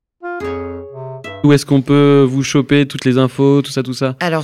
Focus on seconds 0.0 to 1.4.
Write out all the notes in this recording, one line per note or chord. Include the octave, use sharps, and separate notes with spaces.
F4
F2 G#4 C#5
C3
G2 E5